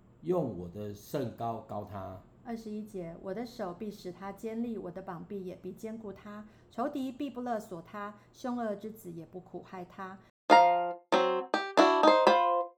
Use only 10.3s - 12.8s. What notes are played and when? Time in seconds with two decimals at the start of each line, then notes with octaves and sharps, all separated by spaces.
10.50 F3 F5 A#5
11.12 F#3 C4
11.54 G4
11.77 D4 E4 F#4
12.03 D#4 C5
12.27 F4 C5 B5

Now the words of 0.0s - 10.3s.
用我的圣膏膏他。”二十一节，我的手必使他坚立，我的膀臂也必坚固他，仇敌必不勒索他，凶恶之子也不苦害他。